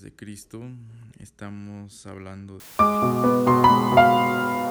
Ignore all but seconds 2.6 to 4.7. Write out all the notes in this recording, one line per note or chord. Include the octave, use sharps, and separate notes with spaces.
G#3 D6
B2
B3
B2 C6
B5
G#3
B2
F5